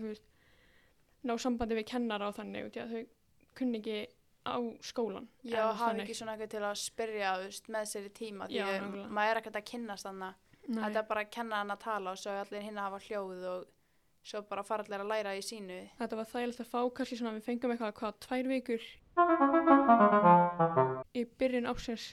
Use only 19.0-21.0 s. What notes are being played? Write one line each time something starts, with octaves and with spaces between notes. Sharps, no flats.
F4
E4
C#4
E4
E4
C#4
A#3
G#3
G#3
F3
E3
C3